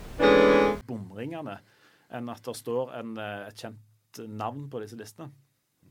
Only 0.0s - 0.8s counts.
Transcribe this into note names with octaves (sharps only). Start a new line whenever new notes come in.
E3 G#3 A3 B3 C#4 D4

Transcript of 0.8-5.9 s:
bomringene, enn at det står en, et kjent navn på disse listene.